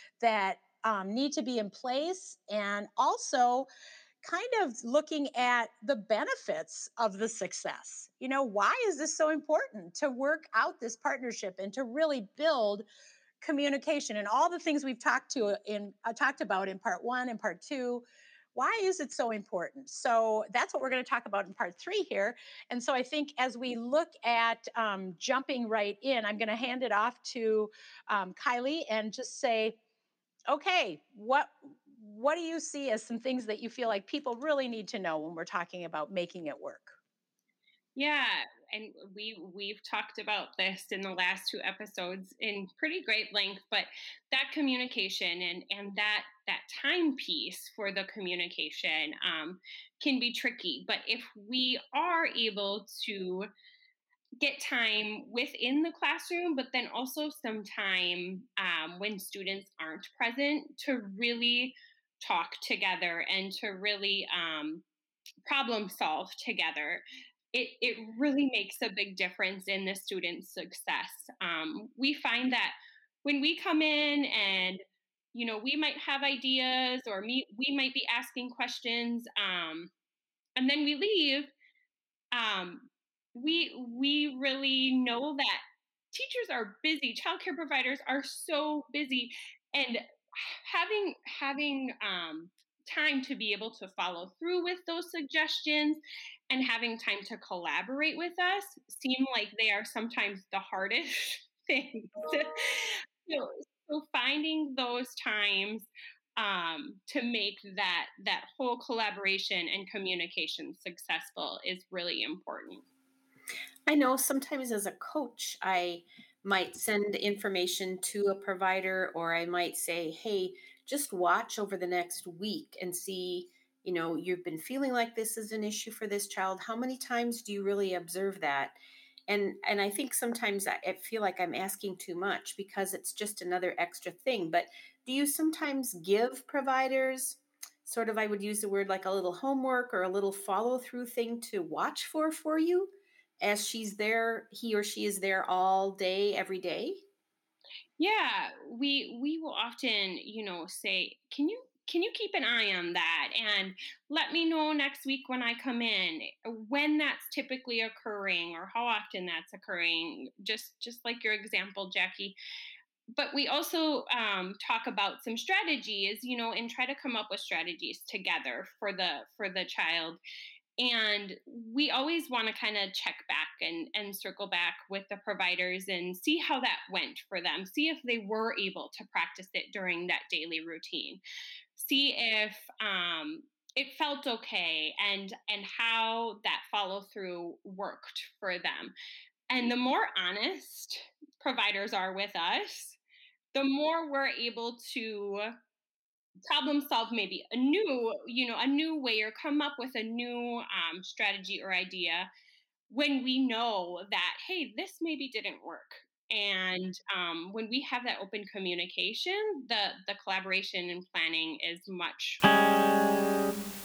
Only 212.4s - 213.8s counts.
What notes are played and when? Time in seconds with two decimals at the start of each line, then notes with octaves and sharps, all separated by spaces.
212.44 G3 G#3 C#4